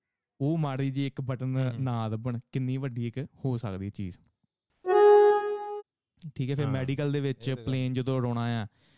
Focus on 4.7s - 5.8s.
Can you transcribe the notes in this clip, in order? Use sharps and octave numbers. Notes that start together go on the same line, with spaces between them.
F#4
G#4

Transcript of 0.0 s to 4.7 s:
ਉਹ ਮਾੜੀ ਜੀ ਇੱਕ ਬਟਨ ਨਾ ਦਬਣ ਕਿੰਨੀ ਵੱਡੀ ਇੱਕ ਹੋ ਸਕਦੀ ਚੀਜ਼।